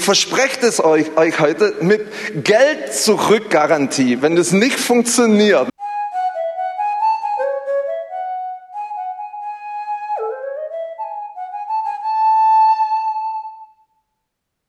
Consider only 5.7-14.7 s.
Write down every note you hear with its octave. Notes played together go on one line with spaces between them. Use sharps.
G#5
F#5
E5
F#5
G#5
A5
G#5
C5
C#5
C#5
E5
F#5
G#5
F#5
G#5
G#5
A4
C5
C#5
D#5
E5
A5
G#5
F#5
G#5
A5
G#5
A5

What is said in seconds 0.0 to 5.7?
verspreche es euch, euch heute mit Geld-Zurück-Garantie. Wenn das nicht funktioniert,